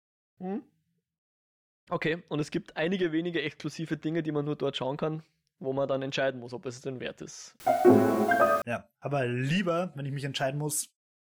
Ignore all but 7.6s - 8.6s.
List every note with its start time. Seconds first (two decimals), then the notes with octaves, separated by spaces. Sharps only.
7.66 D#5 F5 F#5
7.85 A2 G#3 C4 F#4
8.28 F5 G6
8.40 D5 E5 D#6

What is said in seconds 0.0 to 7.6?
Mhm. Okay, und es gibt einige wenige exklusive Dinge, die man nur dort schauen kann, wo man dann entscheiden muss, ob es denn wert ist.